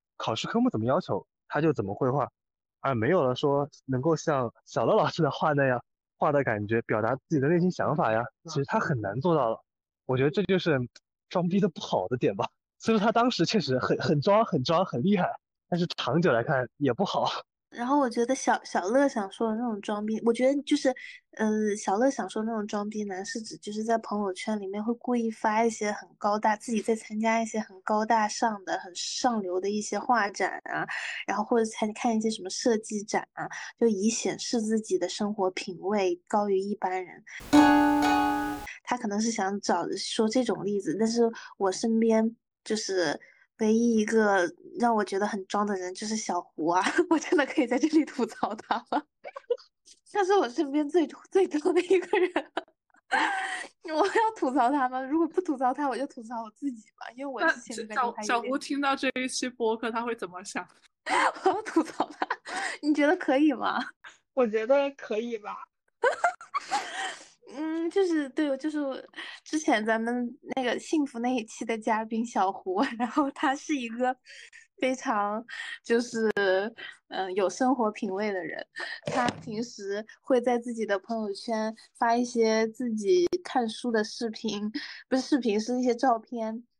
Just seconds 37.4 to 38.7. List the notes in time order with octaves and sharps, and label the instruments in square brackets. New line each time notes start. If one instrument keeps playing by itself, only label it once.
[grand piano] D4 [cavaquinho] G#4 C#5 F#5
[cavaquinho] G#4 C#5 F#5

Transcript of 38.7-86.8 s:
他可能是想找说这种例子，但是我身边就是。唯一一个让我觉得很装的人就是小胡啊！我真的可以在这里吐槽他了，他是我身边最 最装的一个人。我要吐槽他吗？如果不吐槽他，我就吐槽我自己吧，因为我之前小小胡听到这一期播客，他会怎么想？我要吐槽他，你觉得可以吗？我觉得可以吧。嗯，就是对，就是之前咱们那个幸福那一期的嘉宾小胡， 然后他是一个非常就是嗯有生活品味的人，他平时会在自己的朋友圈发一些自己看书的视频，不是视频，是一些照片。